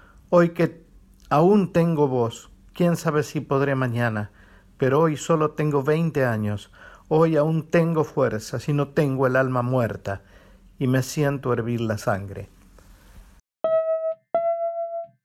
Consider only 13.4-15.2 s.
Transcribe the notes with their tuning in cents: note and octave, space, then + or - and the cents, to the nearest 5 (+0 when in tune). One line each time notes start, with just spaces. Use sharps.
E5 -35
E5 +40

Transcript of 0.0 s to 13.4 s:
hoy que aún tengo voz. Quién sabe si podré mañana, pero hoy solo tengo veinte años. Hoy aún tengo fuerzas y no tengo el alma muerta, y me siento hervir la sangre.